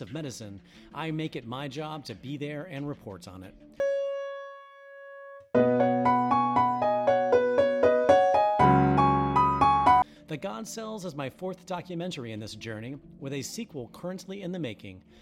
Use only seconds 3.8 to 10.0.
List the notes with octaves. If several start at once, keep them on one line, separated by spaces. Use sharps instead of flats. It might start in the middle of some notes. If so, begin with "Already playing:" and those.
Already playing: C#5
B2 B3 B4 D#5
C#5 F#5
F#5 B5
G#5 C#6
F#5 B5
D#5 G#5
C#5 F#5
B4
C#5
B4 D#5
C#5 F#5
D#5 G#5
C#2 C#3 F#3 C#4 F#5 B5
G#5 C#6
B5 D#6
G#5 C#6
F#5 B5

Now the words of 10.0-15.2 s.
The God Cells is my fourth documentary in this journey, with a sequel currently in the making.